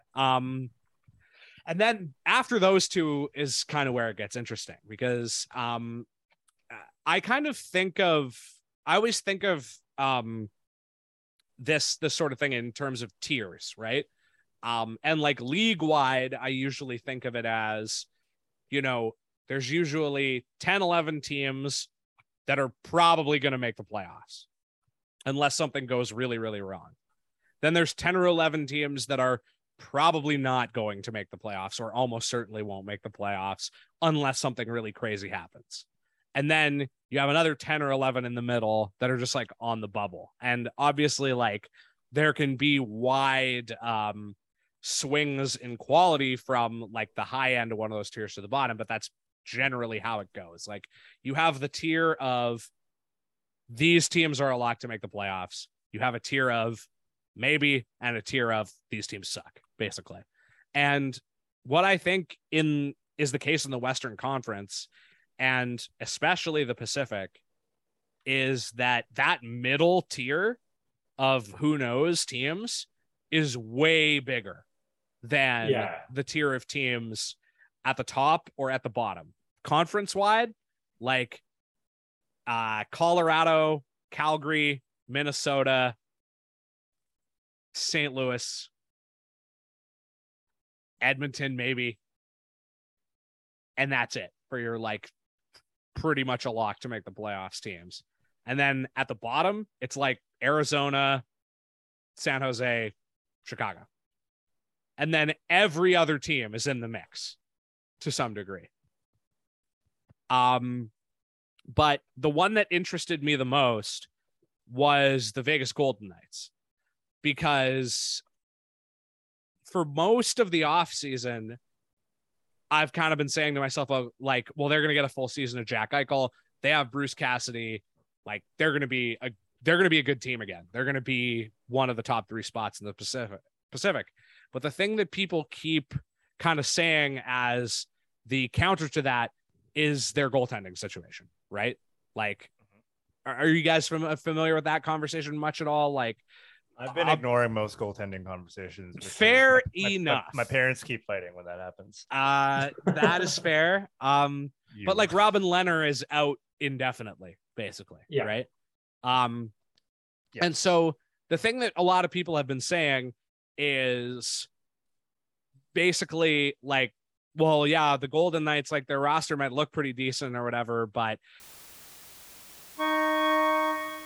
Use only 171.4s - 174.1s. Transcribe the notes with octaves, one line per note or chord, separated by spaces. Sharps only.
D#4 C#6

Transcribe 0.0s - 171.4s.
Um and then after those two is kind of where it gets interesting because um I kind of think of I always think of um this this sort of thing in terms of tiers, right? Um and like league wide I usually think of it as you know there's usually 10 11 teams that are probably going to make the playoffs unless something goes really really wrong. Then there's 10 or 11 teams that are probably not going to make the playoffs or almost certainly won't make the playoffs unless something really crazy happens. And then you have another 10 or 11 in the middle that are just like on the bubble. And obviously, like there can be wide um, swings in quality from like the high end of one of those tiers to the bottom, but that's generally how it goes. Like you have the tier of these teams are a lock to make the playoffs. You have a tier of maybe and a tier of these teams suck, basically. And what I think in is the case in the Western Conference and especially the Pacific is that that middle tier of who knows teams is way bigger than Yeah. the tier of teams at the top or at the bottom. Conference wide, like uh Colorado, Calgary, Minnesota, St. Louis, Edmonton, maybe. And that's it for your like pretty much a lock to make the playoffs teams. And then at the bottom, it's like Arizona, San Jose, Chicago. And then every other team is in the mix to some degree. Um, but the one that interested me the most was the Vegas Golden Knights because for most of the offseason, I've kind of been saying to myself, oh, like, well, they're going to get a full season of Jack Eichel. They have Bruce Cassidy. Like, they're going to be a they're going to be a good team again. They're going to be one of the top three spots in the Pacific. Pacific. But the thing that people keep kind of saying as the counter to that is their goaltending situation, right? Like, are, are you guys fam- familiar with that conversation much at all? Like, I've been Uh, ignoring most goaltending conversations. fair my- my- enough. My, parents keep fighting when that happens. uh, that is fair. Um, You- but like Robin Lehner is out indefinitely, basically. Yeah. Right. Um, Yeah. and so the thing that a lot of people have been saying is basically like, well, yeah, the Golden Knights, like their roster might look pretty decent or whatever, but